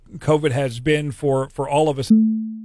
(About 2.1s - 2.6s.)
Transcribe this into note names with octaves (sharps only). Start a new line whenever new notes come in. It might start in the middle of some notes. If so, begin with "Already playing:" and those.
Already playing: A3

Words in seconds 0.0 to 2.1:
COVID has been for for all of us